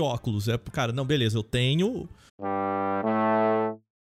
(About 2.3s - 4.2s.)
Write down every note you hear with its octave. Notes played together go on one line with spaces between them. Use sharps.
G2 G3
A2 A3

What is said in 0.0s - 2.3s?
óculos. É, cara, não, beleza, eu tenho